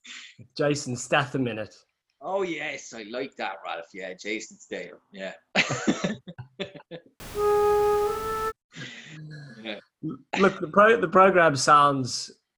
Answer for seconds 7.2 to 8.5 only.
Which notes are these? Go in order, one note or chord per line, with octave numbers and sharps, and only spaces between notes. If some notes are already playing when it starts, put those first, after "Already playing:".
G#4
A4